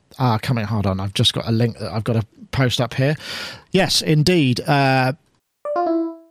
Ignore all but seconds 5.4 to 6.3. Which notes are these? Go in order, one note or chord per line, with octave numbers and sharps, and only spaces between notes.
D5
F4
E4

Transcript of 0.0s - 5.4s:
Ah, coming. Hard on, I've just got a link that I've got to post up here. Yes, indeed. Uh,